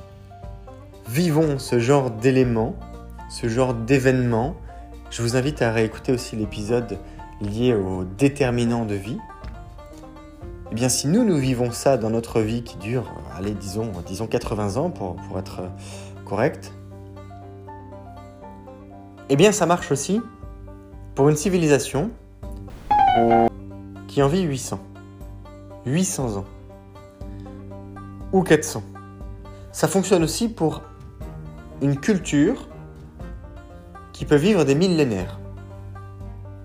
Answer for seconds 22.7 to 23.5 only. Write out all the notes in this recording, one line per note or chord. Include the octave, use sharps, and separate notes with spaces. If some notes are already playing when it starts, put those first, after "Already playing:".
G#5
G5
F#5
A#2 F5
F5 G5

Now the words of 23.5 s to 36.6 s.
qui en vit 800. 800 ans. ou 400. Ça fonctionne aussi pour une culture qui peut vivre des millénaires.